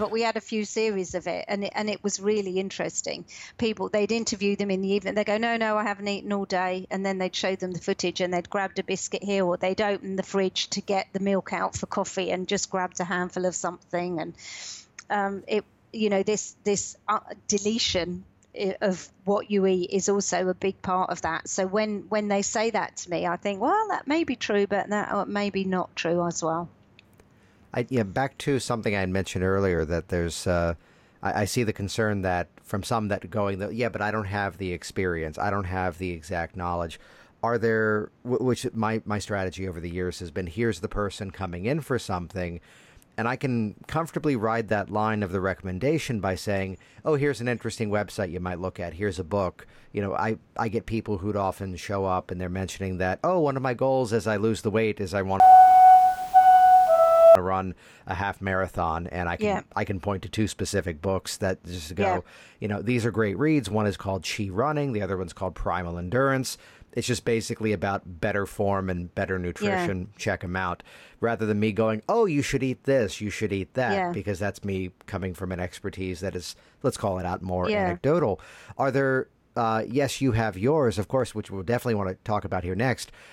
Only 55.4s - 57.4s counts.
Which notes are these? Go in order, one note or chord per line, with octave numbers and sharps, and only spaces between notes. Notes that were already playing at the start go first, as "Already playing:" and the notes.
Already playing: F#5
F#5
E5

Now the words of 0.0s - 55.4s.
But we had a few series of it, and it, and it was really interesting. People they'd interview them in the evening. They go, "No, no, I haven't eaten all day," and then they'd show them the footage and they'd grabbed a biscuit here or they'd opened the fridge to get the milk out for coffee and just grabbed a handful of something and um, it you know this this uh, deletion of what you eat is also a big part of that. So when when they say that to me, I think, well, that may be true, but that may be not true as well. I, yeah, back to something I had mentioned earlier that there's. Uh, I, I, see the concern that from some that going, that, yeah, but I don't have the experience, I don't have the exact knowledge are there which my my strategy over the years has been here's the person coming in for something and I can comfortably ride that line of the recommendation by saying, "Oh, here's an interesting website you might look at. Here's a book." You know, I I get people who'd often show up and they're mentioning that, "Oh, one of my goals as I lose the weight is I want